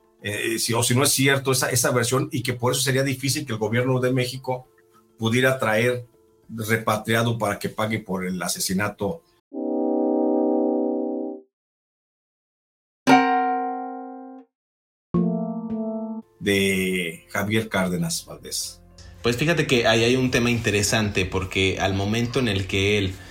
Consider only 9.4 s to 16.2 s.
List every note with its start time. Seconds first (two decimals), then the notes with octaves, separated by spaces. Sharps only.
9.54 B3 C#4 D#4 G4
13.07 C4 A#4 F#5
15.14 F3 A3 A#3
15.70 A3